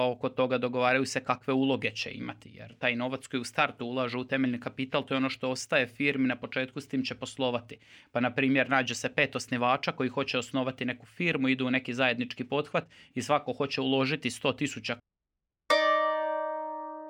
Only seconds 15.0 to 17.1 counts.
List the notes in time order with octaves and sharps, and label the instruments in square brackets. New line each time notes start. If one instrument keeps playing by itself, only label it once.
[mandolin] D#4 D5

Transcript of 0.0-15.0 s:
oko toga dogovaraju se kakve uloge će imati. Jer taj novac koji u startu ulažu u temeljni kapital, to je ono što ostaje firmi na početku, s tim će poslovati. Pa, na primjer, nađe se pet osnivača koji hoće osnovati neku firmu, idu u neki zajednički pothvat i svako hoće uložiti 100.000